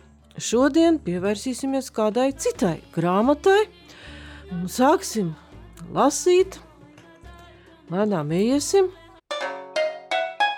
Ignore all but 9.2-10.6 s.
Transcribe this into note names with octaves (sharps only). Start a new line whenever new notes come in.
D5
C#3 F#3
D#5 F5
E5 F#5
G#5